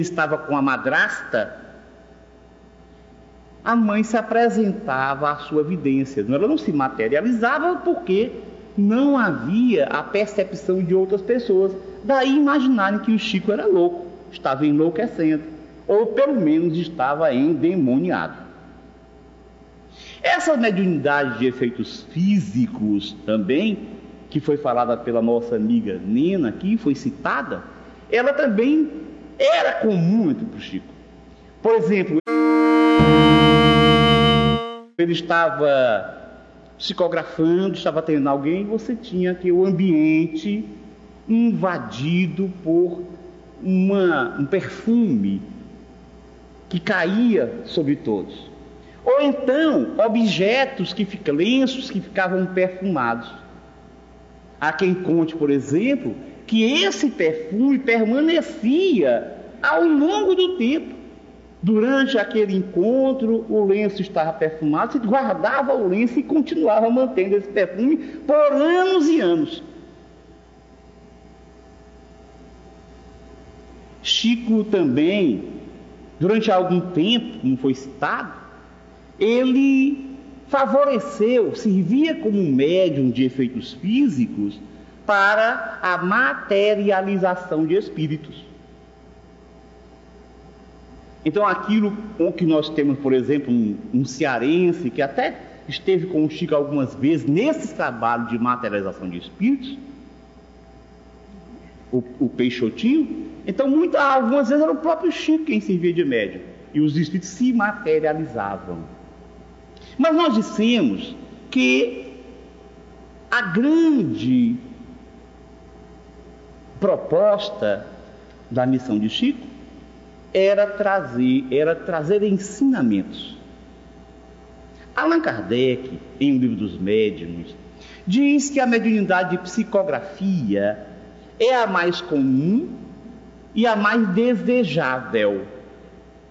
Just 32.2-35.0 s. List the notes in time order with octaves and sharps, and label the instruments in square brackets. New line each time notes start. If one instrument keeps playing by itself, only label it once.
[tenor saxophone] A#3 [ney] D#4
[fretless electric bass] D2 D#3